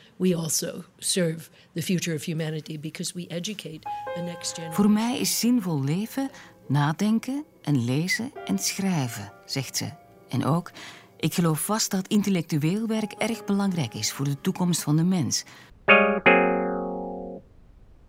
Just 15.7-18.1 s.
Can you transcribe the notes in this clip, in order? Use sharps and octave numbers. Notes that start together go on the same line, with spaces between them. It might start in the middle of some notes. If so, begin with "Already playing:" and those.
G3 G#3 C#5 D#5 F5
F#3 A#3 C4 G#4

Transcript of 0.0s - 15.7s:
we also serve the future of humanity because we educate the next generation. Voor mij is zinvol leven nadenken en lezen en schrijven, zegt ze. En ook, ik geloof vast dat intellectueel werk erg belangrijk is voor de toekomst van de mens.